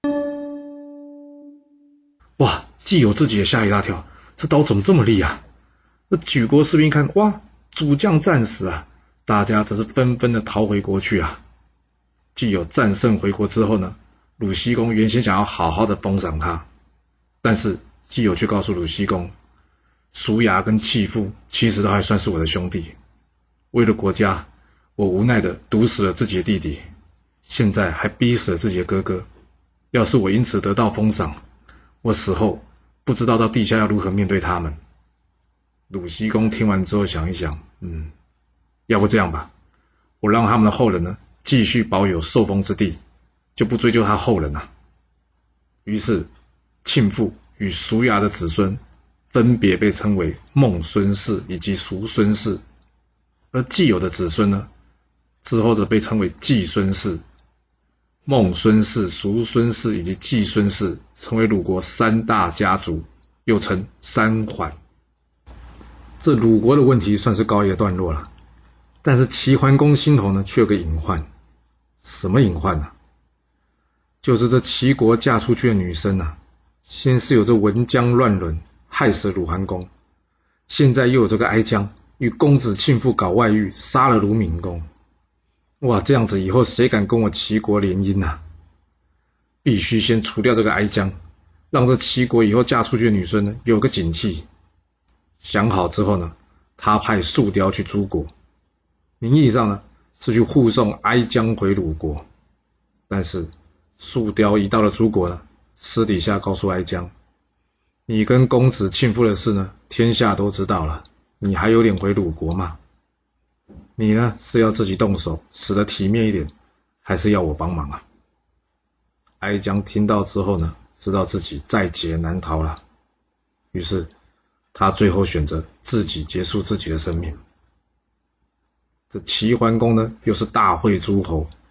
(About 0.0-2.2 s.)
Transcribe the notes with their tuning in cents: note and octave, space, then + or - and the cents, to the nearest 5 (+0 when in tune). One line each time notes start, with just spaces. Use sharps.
D4 -30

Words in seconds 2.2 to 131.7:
哇！既有自己也吓一大跳，这刀怎么这么利啊？那举国士兵看，哇，主将战死啊！大家则是纷纷的逃回国去啊。既有战胜回国之后呢，鲁西公原先想要好好的封赏他，但是既有却告诉鲁西公，叔牙跟弃父其实都还算是我的兄弟，为了国家，我无奈的毒死了自己的弟弟。现在还逼死了自己的哥哥，要是我因此得到封赏，我死后不知道到地下要如何面对他们。鲁西公听完之后想一想，嗯，要不这样吧，我让他们的后人呢继续保有受封之地，就不追究他后人了。于是，庆父与叔牙的子孙分别被称为孟孙氏以及叔孙氏，而既有的子孙呢，之后则被称为季孙氏。孟孙氏、叔孙氏以及季孙氏成为鲁国三大家族，又称三桓。这鲁国的问题算是告一个段落了。但是齐桓公心头呢，却有个隐患。什么隐患呢？就是这齐国嫁出去的女生啊，先是有这文姜乱伦，害死鲁桓公；现在又有这个哀姜与公子庆父搞外遇，杀了鲁闵公。哇，这样子以后谁敢跟我齐国联姻呐？必须先除掉这个哀姜，让这齐国以后嫁出去的女生呢有个警惕。想好之后呢，他派树雕去诸国，名义上呢是去护送哀姜回鲁国，但是树雕一到了诸国呢，私底下告诉哀姜：“你跟公子庆父的事呢，天下都知道了，你还有脸回鲁国吗？你呢是要自己动手，死得体面一点，还是要我帮忙啊？”哀姜听到之后呢，知道自己在劫难逃了，于是他最后选择自己结束自己的生命。这齐桓公呢，又是大会诸侯，